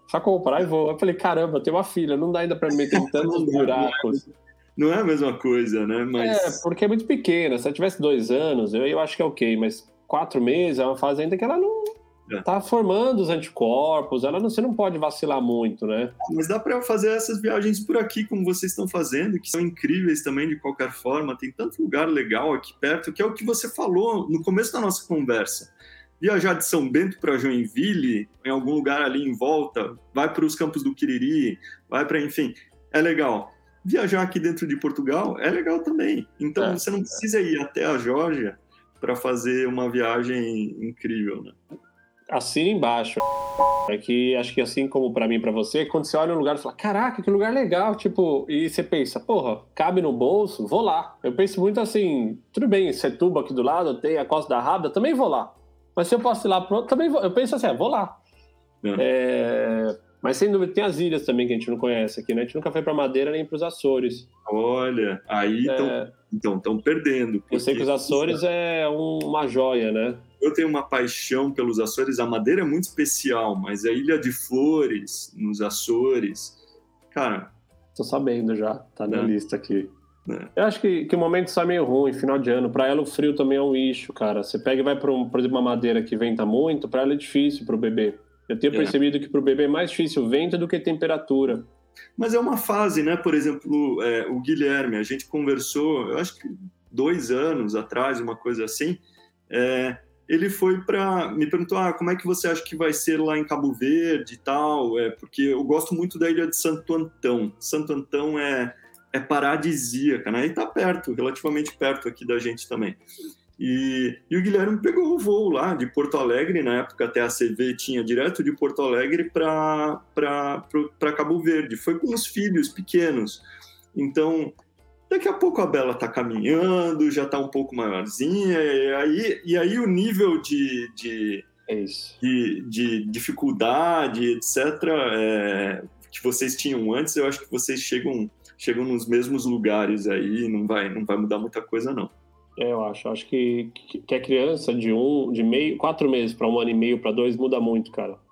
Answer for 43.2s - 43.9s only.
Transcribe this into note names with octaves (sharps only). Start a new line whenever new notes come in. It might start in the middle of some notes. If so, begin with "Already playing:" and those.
Already playing: C#5 G#5 B5
C#5 G#5 B5